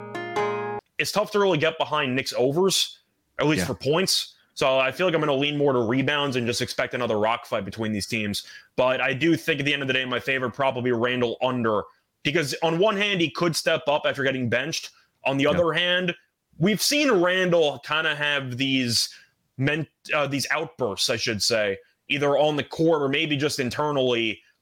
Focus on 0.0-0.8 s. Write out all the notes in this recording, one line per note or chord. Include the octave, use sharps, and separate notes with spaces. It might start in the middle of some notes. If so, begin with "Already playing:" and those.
Already playing: A#2 G#3
F4
A#2 G#3 G#4